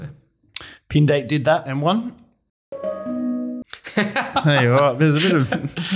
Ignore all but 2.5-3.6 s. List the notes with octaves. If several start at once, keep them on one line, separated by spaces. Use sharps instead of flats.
C#5
G3 D#5
B3 D#4